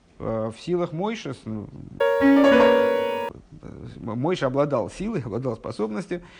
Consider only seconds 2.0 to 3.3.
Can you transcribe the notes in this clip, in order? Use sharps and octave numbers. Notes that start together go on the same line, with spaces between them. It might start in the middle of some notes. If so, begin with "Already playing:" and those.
Already playing: A#4 C#5
C#4
D5
C#5
A#3 B4
A#4 C#5